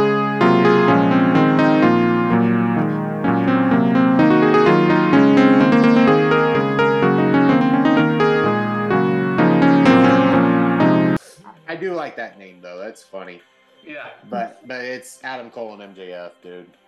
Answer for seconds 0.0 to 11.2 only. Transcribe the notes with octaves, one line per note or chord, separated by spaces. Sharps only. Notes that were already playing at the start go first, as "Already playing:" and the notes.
Already playing: C#3 G#3 G#4
C3 F#3 A#3 F4
G#4
A#2 F3 G#3 C#4
C4
D#3 G#3 C4
D#4
A#2 F3 A#3 F4
A#2 F#3 A#3
D#3 G#3
A#2 F#3 A#3 C#4
C4
C3 F#3 A#3
C4
D#3 A#3 D#4
F#4
G#4
G#4
D#3 F#3 A#3 F4
D#4
C#3 G#3 C#4
C4
D#3 A#3 C4
A#3
A#3
C4
D#3 A#3 G#4
A#4
C#3 G#3 G#4
A#4
C#3 F#3 A#3 F#4
D#4
C#4
D#3 A#3 C4
C4
C#4
D#4
D#3 A#3 A#4
G#4
A#2 G#3
C#3 F#3 A#3 F#4
C#3 F3 A#3 D#4
C#4
A#2 F#3 A#3 C4
C#4
C4
A#2 F3 A#3 C#4
C3 F3 G#3 D#4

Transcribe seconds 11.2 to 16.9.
I do like that name though. That's funny. Yeah. But but it's Adam Cole and MJF, dude.